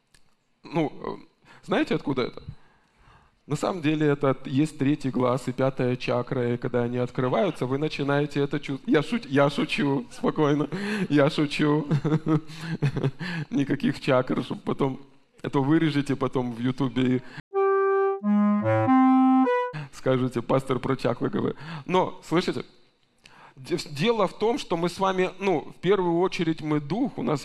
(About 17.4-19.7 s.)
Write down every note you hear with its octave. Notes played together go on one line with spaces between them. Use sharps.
G4
G#3
A2
C4
B4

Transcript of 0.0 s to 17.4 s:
Ну, э, знаете, откуда это? На самом деле это есть третий глаз и пятая чакра, и когда они открываются, вы начинаете это чувствовать. Я, шут... я шучу, спокойно, я шучу. Никаких чакр, чтобы потом это вырежете потом в Ютубе и